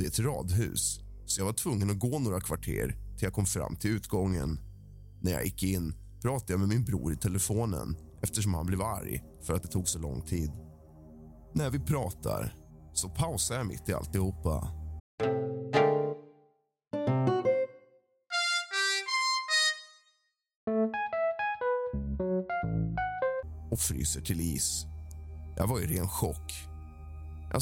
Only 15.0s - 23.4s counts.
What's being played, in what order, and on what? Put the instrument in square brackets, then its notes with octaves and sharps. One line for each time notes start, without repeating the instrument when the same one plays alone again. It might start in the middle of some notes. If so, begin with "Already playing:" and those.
[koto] A2 C3
D3 G#3 A3 F4 G4 A#4
[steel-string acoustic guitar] D4
C3
F#4
C5
[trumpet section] F5
G4
C6
D#5
[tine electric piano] A3
G#5
E5
G#5
B4
C#2
F#3
F5
A1
F#5
C5